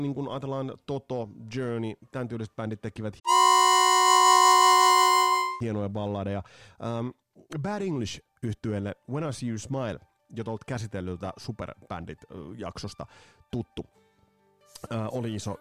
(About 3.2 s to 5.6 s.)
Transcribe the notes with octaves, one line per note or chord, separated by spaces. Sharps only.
F#4 B5 C6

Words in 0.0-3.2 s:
niin kun ajatellaan Toto, Journey, tämän tyyliset bändit tekivät